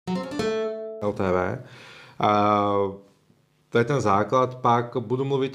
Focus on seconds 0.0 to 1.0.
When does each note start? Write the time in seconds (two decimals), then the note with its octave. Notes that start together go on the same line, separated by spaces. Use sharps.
0.07 F#3
0.15 C4
0.23 C#4
0.31 D4
0.39 A3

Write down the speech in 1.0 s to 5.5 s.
LTV. Uh, to je ten základ. Pak budu mluvit